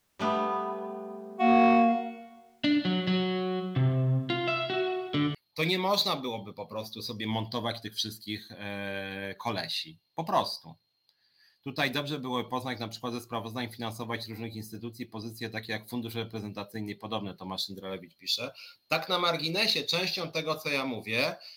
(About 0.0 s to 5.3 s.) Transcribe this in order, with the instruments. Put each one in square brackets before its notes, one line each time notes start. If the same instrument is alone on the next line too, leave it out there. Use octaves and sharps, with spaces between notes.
[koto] G3 A3 B3
[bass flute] A#3 [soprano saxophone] F#4 [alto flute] F5
[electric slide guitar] D4
F#3
F#3
C3
F4
E5
F#4
D3